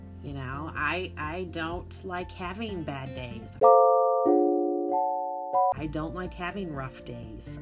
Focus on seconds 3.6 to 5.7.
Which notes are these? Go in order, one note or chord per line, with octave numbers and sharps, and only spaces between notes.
A4 C5 F5 A#5 D6
D4 F4 G#4 C#5 F#5
C#5 F#5 A5
C#5 F#5 B5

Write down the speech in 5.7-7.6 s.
I don't like having rough days.